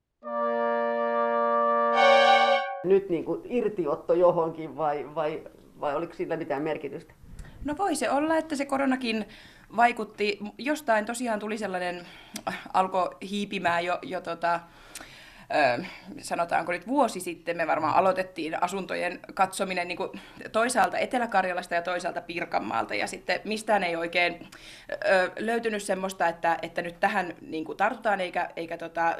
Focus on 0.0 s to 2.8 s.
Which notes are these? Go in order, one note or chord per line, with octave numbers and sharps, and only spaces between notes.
A#3 D5
C#5 F#5 G5